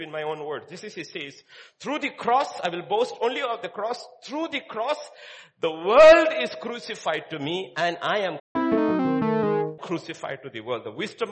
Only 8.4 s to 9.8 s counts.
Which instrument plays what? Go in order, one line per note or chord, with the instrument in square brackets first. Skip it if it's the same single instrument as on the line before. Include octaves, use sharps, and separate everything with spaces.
[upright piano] C4 [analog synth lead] E4
[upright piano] A3
[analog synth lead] D#4
[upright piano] F#3
[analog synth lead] C4
[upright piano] D#3
[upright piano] D#3 [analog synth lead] A3
[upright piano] D#3 [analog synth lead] G#3